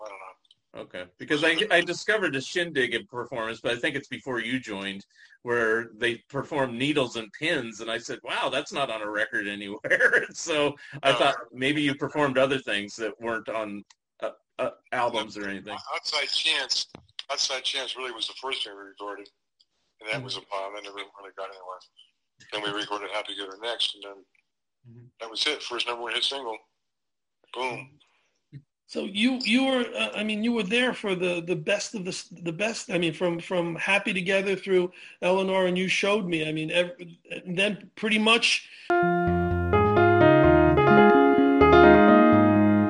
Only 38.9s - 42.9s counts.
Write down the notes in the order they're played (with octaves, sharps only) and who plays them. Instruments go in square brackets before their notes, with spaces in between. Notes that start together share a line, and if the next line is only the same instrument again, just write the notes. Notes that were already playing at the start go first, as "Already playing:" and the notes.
Already playing: [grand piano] F4
[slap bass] F3
F2
F2
[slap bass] G#2 [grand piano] G#4
[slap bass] G#2 [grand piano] F4
[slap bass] C#3 [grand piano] D#4
[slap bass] D#2 [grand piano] F4
[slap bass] C#3
[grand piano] G#4
[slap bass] G#3 [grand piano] F4
[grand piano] G#4
[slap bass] C#4
C#4
[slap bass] D#2 [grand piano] G#4
[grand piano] F4
[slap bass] G#3 [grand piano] D#4
[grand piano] F4
[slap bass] A#3 [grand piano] D#4
[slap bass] G#2
G#3